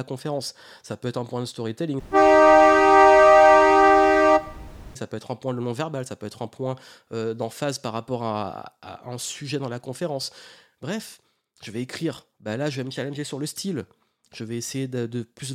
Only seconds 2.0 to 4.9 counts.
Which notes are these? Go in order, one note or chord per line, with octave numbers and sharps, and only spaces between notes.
D#4 G4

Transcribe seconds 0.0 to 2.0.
conférence. Ça peut être un point de storytelling,